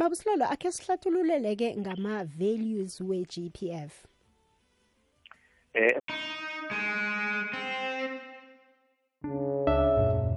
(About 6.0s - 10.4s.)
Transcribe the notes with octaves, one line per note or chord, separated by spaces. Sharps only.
D#4
G#3
C4
C#3 D4
C#2 D4 E5
D#1 F#2 A#2